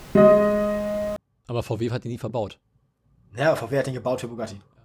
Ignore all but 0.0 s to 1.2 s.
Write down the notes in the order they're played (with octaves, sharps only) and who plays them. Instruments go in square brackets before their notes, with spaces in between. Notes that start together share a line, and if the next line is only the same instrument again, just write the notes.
[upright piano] G#3 D#5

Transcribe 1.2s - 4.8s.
Aber VW hat die nie verbaut. Ja, VW hat den gebaut für Bugatti.